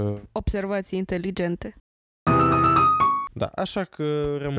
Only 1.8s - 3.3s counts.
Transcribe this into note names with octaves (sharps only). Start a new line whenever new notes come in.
E2 C3 E3 D#6
E6
D#6
E6
D#6
C#6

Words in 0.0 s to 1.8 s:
Observații inteligente.